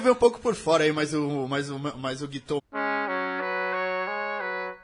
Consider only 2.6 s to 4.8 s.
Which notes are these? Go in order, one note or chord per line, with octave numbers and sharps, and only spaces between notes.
G#3 C#4
F#3 C#4
B4
C#5
G#3
F#3 B4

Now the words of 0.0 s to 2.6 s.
veio um pouco por fora aí, mas o, mas o, mas o Guitou,